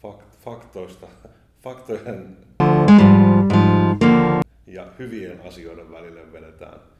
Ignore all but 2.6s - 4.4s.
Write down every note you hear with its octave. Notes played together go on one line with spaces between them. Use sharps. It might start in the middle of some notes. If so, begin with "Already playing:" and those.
Already playing: D2 D3 F3
G#3
G#2 F3 G3
G#2 F3
D#2 D3 F3 A#3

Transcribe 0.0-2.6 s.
faktoista, faktojen